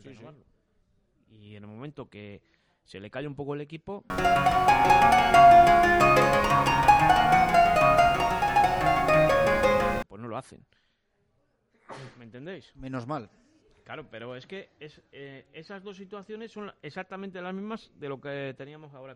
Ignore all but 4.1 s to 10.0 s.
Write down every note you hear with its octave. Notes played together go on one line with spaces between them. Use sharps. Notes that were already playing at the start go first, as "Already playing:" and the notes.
Already playing: F#2
F#3
F5
C#3
F#5
F#2
C3 G#5
F#3 G#5
A#3
F#5
A#3
C#3 F5
F4
G#3
F4
C#3 D#5
G#3 C5
C#5
G#3
A#5
C#3
C3 A#5
C3
G#5
D#3
F#5
A#3
F3 F#5
G#3
F5
G#3
C#3 D#5
C3 F5
F#3
A#5
F#3
G#5
C3
G#5
F#3 F#5
D#3
F5
C#4
D#3 D#5
A#2 C#5
G#3
G#3 C5
A#2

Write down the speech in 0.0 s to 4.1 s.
Sí, sí. renovarlo. Y en el momento que se le cae un poco el equipo,